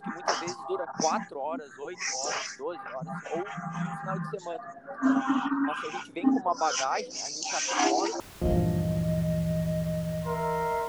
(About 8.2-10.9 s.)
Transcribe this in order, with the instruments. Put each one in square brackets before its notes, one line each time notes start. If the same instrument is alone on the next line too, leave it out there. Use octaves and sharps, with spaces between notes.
[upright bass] D2 E3 [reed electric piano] G2 A#2 F3 [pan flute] D#5
[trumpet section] A#4 E5 C6